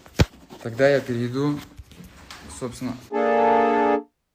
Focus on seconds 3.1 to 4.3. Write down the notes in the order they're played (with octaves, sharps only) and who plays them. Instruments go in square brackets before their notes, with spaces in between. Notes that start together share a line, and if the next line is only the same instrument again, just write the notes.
[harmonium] A#3 D4 G#4 A4